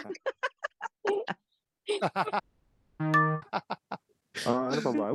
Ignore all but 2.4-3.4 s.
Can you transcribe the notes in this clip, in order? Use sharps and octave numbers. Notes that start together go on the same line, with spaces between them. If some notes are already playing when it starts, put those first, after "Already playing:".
D#3
D6 A6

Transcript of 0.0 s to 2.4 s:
back.